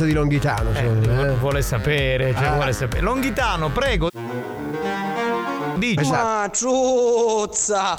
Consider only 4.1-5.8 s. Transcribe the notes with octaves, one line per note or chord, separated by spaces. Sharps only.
A#2
B2
G#2
D2
D#3
G3
D#3
A#3
F4
C#4
D3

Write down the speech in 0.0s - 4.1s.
di Longhitano. me, eh. Vuole sapere, cioè Ah. vuole sapere. Longhitano, prego,